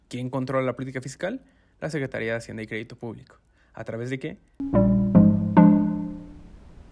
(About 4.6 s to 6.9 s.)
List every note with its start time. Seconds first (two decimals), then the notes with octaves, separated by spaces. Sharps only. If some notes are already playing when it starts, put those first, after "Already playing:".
Already playing: C#4
4.73 A#1 A#2 G3
5.15 A1 G#2 F3 G#3
5.57 F3 G#3 D4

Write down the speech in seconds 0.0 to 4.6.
¿Quién controla la política fiscal? La Secretaría de Hacienda y Crédito Público. ¿A través de qué?